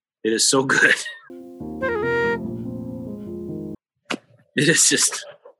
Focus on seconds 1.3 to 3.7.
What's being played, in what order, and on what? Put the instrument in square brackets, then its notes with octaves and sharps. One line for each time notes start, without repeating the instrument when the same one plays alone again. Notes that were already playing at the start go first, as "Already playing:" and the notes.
Already playing: [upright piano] C4 F4
F4
D#2
[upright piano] F2 [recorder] C5
[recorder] A#4
G#4
[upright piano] C3 [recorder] A#4
[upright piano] F1
A#1
C4
C4
G#3
F2
D#3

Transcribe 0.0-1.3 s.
It is so good.